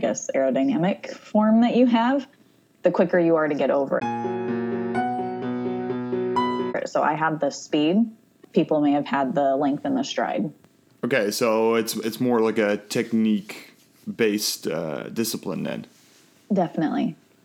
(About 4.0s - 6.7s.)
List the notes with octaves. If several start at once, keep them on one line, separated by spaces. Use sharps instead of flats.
A#2 G#5
F#3
A#2
F#3
B2 F#5
F#3
B2
F#3
B2
F#3
B2 B5
F#3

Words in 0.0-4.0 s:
guess, aerodynamic form that you have, the quicker you are to get over